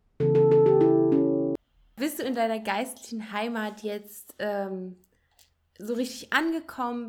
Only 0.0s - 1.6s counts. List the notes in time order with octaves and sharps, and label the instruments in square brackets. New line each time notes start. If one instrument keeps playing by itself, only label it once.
[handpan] C#3 E3 B3 A4
A4
A4
G4
E4
C#4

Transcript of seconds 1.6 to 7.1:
Bist du in deiner geistlichen Heimat jetzt ähm, so richtig angekommen?